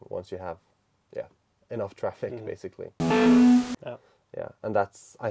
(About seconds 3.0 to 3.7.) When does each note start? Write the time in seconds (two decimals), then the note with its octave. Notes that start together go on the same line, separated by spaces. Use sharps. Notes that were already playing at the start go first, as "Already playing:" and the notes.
Already playing: E2
3.10 B3 A4